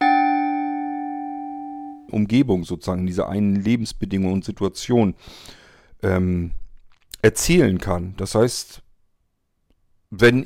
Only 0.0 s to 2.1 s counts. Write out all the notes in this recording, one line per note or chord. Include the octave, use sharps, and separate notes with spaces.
D4 F#5 G5 A6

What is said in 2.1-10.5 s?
Umgebung sozusagen, in dieser einen Lebensbedingung und Situation ähm, erzählen kann. Das heißt, wenn